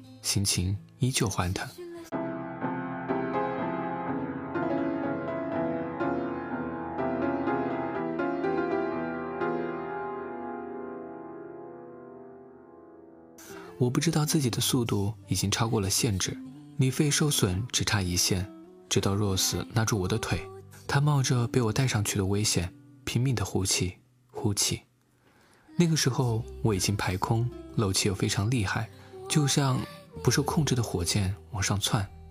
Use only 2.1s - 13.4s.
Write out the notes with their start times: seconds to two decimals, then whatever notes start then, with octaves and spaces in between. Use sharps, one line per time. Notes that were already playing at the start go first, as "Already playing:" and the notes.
2.12 C#2 C3 F3 E4
2.61 C#2 C3 F3
3.09 C#2 C3 F3 E4 G4
3.33 G#4 C5
3.58 C#2 C3 F3 E4
4.06 G1 F2 C#3 E3
4.54 G1 F2 C#3 E3 F4
4.63 E4
4.70 C#4
4.78 E4
5.03 G1 F2 C#3 E3 C#4
5.28 E4
5.52 G1 F2 C#3 E3 E4
6.00 F1 E2 C3 E3 C#4 F4
6.50 F1 E2 C3 E3
6.98 F1 E2 C3 E3 E4 G4
7.22 C#4 F4
7.46 F1 E2 C3 E3 F4 G#4
7.70 E4
7.95 E2 E3 E4 G4
8.19 C#4 F4
8.43 E2 E3 G4
8.57 F4
8.70 E4 G4
8.92 E2 E3
9.40 E2 E3 F4 G#4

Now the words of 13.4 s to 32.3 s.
我不知道自己的速度已经超过了限制，离肺受损只差一线。直到 Rose 拉住我的腿，他冒着被我带上去的危险，拼命地呼气，呼气。那个时候我已经排空，漏气又非常厉害，就像不受控制的火箭往上窜。